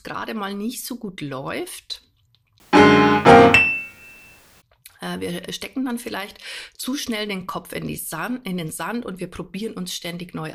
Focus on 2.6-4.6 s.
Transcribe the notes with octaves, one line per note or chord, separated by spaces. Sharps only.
F#2 D3 G#3
D#1 F#2 A#3 C4 F5 G5
E7